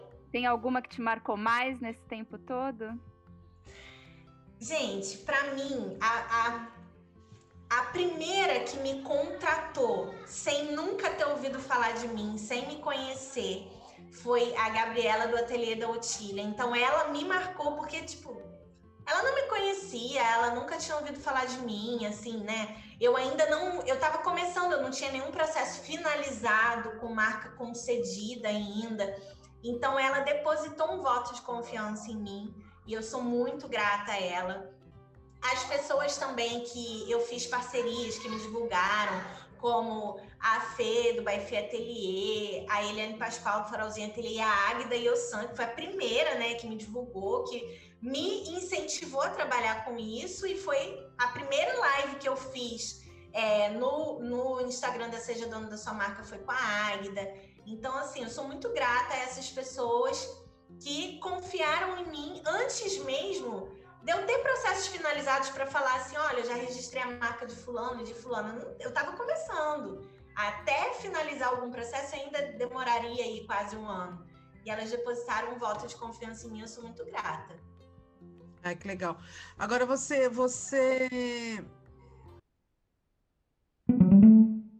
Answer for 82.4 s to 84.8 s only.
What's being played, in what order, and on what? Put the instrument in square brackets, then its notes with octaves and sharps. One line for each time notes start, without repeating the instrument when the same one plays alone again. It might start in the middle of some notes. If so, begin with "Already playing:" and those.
[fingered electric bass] B3
F#3
G3
A3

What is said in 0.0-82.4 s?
Tem alguma que te marcou mais nesse tempo todo? Gente, para mim, a, a a primeira que me contratou, sem nunca ter ouvido falar de mim, sem me conhecer, foi a Gabriela do Ateliê da Otília. Então ela me marcou porque, tipo, ela não me conhecia, ela nunca tinha ouvido falar de mim, assim, né? Eu ainda não, eu tava começando, eu não tinha nenhum processo finalizado com marca concedida ainda. Então ela depositou um voto de confiança em mim e eu sou muito grata a ela. As pessoas também que eu fiz parcerias, que me divulgaram, como a Fê do Baifê Atelier, a Eliane Pascoal do Farolzinho Atelier, a Águida Yossan, que foi a primeira, né, que me divulgou, que me incentivou a trabalhar com isso e foi a primeira live que eu fiz é, no, no Instagram da Seja Dono da Sua Marca foi com a Águida. Então, assim, eu sou muito grata a essas pessoas que confiaram em mim antes mesmo eu ter processos finalizados para falar assim, olha, eu já registrei a marca de fulano e de fulano. Eu estava começando. Até finalizar algum processo ainda demoraria aí quase um ano. E elas depositaram um voto de confiança em mim, eu sou muito grata. Ai, que legal. Agora você, você